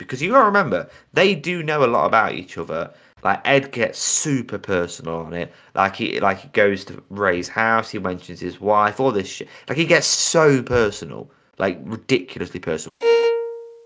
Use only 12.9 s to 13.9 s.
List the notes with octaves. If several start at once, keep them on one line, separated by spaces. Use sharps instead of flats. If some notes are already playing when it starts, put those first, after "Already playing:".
A#4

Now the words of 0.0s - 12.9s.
because you gotta remember they do know a lot about each other. Like Ed gets super personal on it. Like he like he goes to Rey's house. He mentions his wife. All this shit. Like he gets so personal, like ridiculously personal,